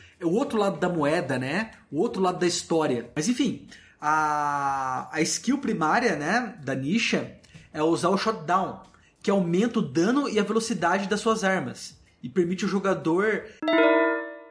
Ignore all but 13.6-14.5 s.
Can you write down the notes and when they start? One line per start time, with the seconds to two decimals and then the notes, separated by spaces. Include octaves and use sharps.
13.62 D#4
13.68 E5
13.73 E4
13.78 A#4
13.83 D5